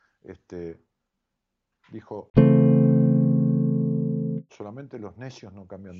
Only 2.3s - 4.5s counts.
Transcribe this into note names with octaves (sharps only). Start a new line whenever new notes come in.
C#3 E3 A3 C4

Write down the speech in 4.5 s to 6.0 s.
solamente los necios no cambian